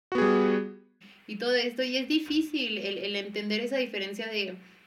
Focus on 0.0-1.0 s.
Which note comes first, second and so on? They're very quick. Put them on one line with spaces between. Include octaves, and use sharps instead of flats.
F#4 B3 G#4 G3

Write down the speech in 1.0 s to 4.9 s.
y, todo esto? Y es difícil el, el entender esa diferencia de,